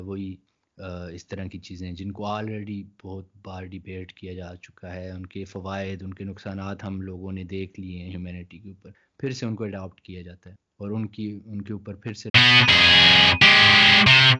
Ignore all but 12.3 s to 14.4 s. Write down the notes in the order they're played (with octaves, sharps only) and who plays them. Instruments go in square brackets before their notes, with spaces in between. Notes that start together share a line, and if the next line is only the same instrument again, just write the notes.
[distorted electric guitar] B2 B3
F2 G#4
G#3 G4
C3